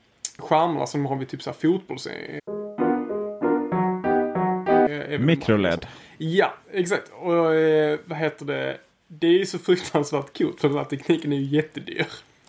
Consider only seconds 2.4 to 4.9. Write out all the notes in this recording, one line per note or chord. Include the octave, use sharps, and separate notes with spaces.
G#3
B3 D4 F4 A#4
G#3
B3 D4 F4 A#4
F#3
B3 D#4 G4
F#3
B3 D#4 G4